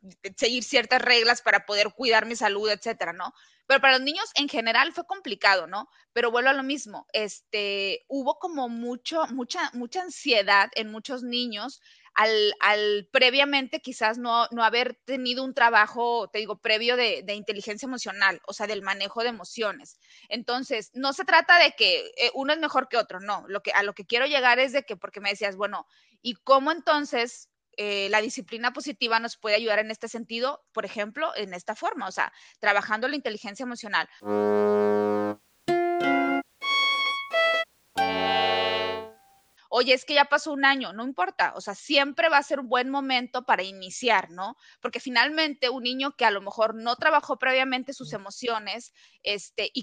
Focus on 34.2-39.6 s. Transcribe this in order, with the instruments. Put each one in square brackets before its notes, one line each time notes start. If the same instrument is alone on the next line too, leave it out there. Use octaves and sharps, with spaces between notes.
[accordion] G#2
[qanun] F4
[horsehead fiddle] C#4 F5 [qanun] B4 C5
[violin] C#6
E5
[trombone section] F#2 [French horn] A3 [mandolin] G5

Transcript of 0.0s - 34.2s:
seguir ciertas reglas para poder cuidar mi salud, etcétera, ¿no? Pero para los niños en general fue complicado, ¿no? Pero vuelvo a lo mismo, este, hubo como mucho, mucha, mucha ansiedad en muchos niños al, al previamente quizás no, no, haber tenido un trabajo, te digo, previo de, de, inteligencia emocional, o sea, del manejo de emociones. Entonces, no se trata de que eh, uno es mejor que otro, no, lo que, a lo que quiero llegar es de que, porque me decías, bueno, ¿y cómo entonces eh, la disciplina positiva nos puede ayudar en este sentido, por ejemplo, en esta forma, o sea, trabajando la inteligencia emocional.